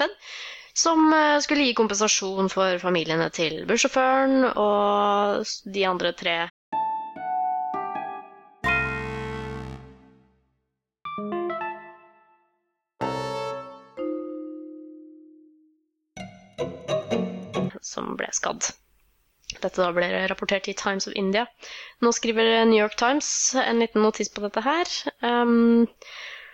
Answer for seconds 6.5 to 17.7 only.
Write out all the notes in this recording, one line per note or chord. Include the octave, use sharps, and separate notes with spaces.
A5
F#5
G4
G#5
C2 A3 F5 C6 F6 A#6 D#7
D6
G#3
F4
E5
A5
C2 A4 C#5 A5 A#5
D#4 F4 C5
F5 F#5
F2 B4 E5
D4 F4 G4 C#5 D#5
F#3 A3 A#3 C#4 D4 A4
C#2 C3 F#3 A3 G#5 C#6